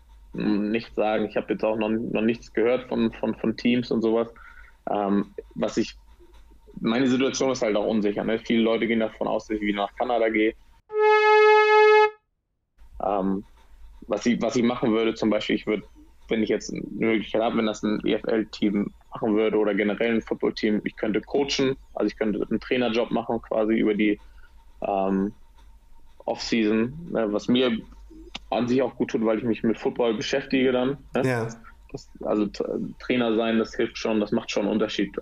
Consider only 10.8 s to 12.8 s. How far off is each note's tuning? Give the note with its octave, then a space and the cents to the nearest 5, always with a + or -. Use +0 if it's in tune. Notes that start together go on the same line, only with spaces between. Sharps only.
G#4 +45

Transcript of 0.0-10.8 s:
nicht sagen. Ich habe jetzt auch noch, noch nichts gehört von, von, von Teams und sowas. Ähm, was ich, meine Situation ist halt auch unsicher. Ne? Viele Leute gehen davon aus, dass ich wieder nach Kanada gehe.